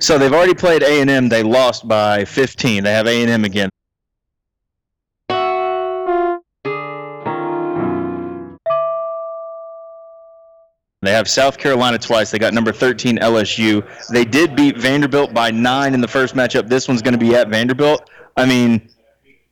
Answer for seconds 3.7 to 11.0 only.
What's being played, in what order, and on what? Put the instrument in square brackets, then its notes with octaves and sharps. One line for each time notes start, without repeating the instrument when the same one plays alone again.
[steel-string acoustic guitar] F#4 E5
[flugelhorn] F4
[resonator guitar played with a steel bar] D3 G#4
[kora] D#3 C#4 [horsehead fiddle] F4
[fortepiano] F#2 B2 D#3 [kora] E3
[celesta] E5 D6